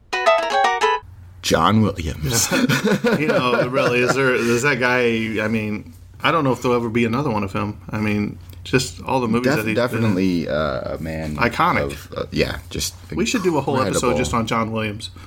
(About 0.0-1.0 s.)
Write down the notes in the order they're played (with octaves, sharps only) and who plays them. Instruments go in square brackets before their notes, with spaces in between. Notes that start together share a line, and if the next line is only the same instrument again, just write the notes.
[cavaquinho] F#4 B4
E5 F#5 A5 D#6
E4 A#4
G#4 C#5 G5
F#4 A#4 F#5 D6
G#4 A4 B4 B5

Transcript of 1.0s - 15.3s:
John Williams. you know, really, is there is that guy? I mean, I don't know if there'll ever be another one of him. I mean, just all the movies Def- that he's been definitely uh, a man. Iconic. of- uh, yeah, just We should do a whole episode just on John Williams.